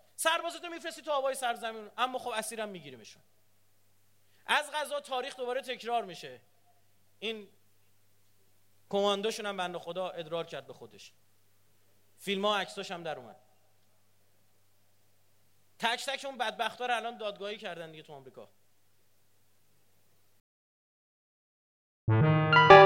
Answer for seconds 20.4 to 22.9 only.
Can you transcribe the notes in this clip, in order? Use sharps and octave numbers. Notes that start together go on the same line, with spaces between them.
A2
D#3
B5 F6
G4 D5 G#5